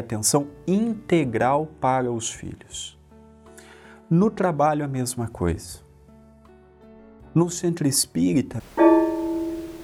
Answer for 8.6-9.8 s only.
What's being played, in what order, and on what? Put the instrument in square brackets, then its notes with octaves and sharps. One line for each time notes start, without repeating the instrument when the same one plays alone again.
[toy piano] E4 F4 G#4 D5 D#5 A5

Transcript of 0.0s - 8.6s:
atenção integral para os filhos? No trabalho, a mesma coisa. No centro espírita,